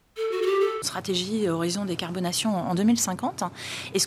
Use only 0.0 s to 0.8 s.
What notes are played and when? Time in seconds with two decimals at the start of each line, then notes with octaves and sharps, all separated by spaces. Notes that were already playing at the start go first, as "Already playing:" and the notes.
0.17 A4
0.31 F#4
0.42 A4
0.46 G4
0.61 A4